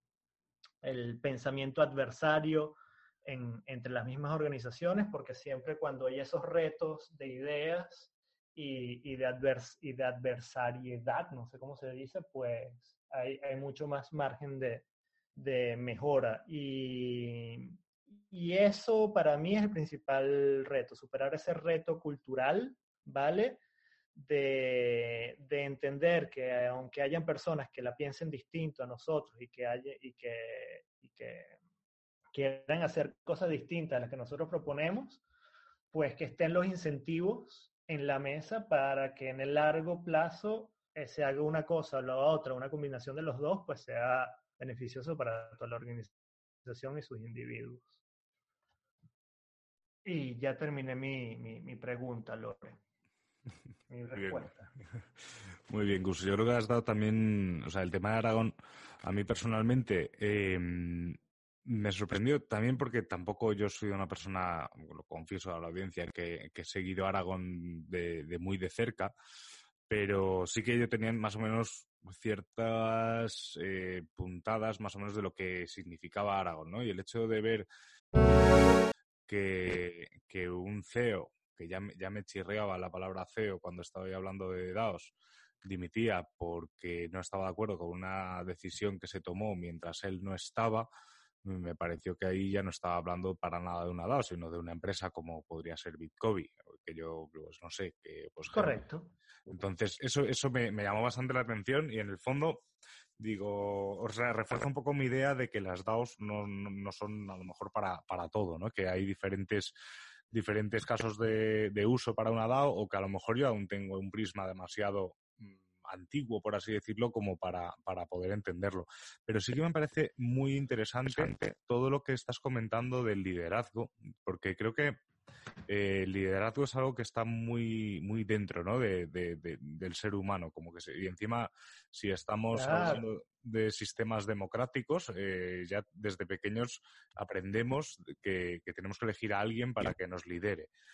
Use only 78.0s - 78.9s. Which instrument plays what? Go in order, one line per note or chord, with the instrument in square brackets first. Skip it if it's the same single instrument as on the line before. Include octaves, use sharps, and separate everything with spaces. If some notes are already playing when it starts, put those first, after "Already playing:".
[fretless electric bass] C#2 B2 [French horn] F#3 [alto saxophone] A3 [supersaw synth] C#4 A#4 C#5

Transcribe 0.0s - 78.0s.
el, pensamiento adversario entre las mismas organizaciones, porque siempre cuando hay esos retos de ideas y, de, advers, adversariedad, no sé cómo se dice, pues hay, mucho más margen de, mejora. Y, eso para mí es el principal reto, superar ese reto cultural, ¿vale? de, entender que aunque hayan personas que la piensen distinto a nosotros y que, haya, y que quieran hacer cosas distintas a las que nosotros proponemos, pues que estén los incentivos en la mesa para que en el largo plazo eh, se haga una cosa o la otra, una combinación de los dos, pues sea beneficioso para toda la organización y sus individuos. Y ya terminé mi, mi, mi pregunta, Lore. Mi respuesta. Muy bien, Gus. Yo creo que has dado también, o sea, el tema de Aragón, a mí personalmente em, me sorprendió también porque tampoco yo soy una persona, lo confieso a la audiencia, que, he seguido Aragón de, muy de cerca, pero sí que yo tenía más o menos ciertas eh, puntadas más o menos de lo que significaba Aragón, ¿no? Y el hecho de ver